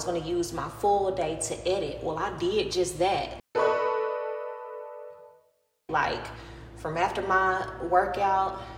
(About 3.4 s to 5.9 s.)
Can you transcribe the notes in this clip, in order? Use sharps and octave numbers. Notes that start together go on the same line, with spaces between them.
A4 B4 D5 D#5 B5 C#6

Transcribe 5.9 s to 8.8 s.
Like from after my workout,